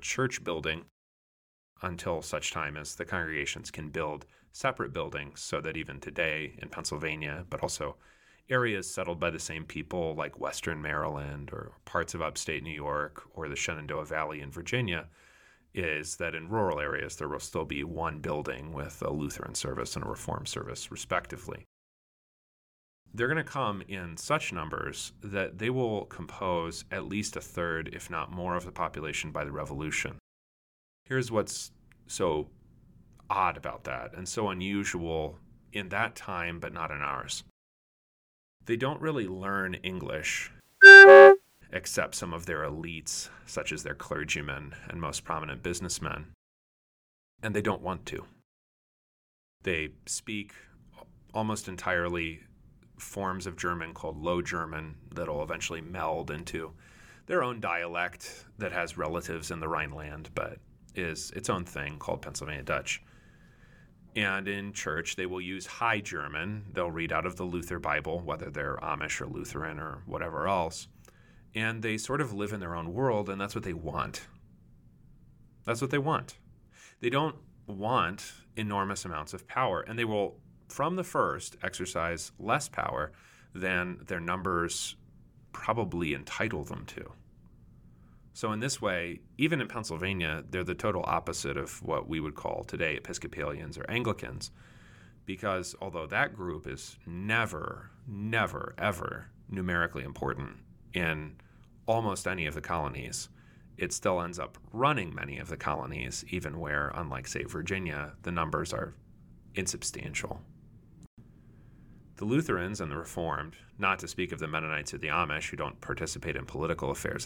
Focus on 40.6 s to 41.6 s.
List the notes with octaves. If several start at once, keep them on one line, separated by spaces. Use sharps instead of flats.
G4 G6
C#5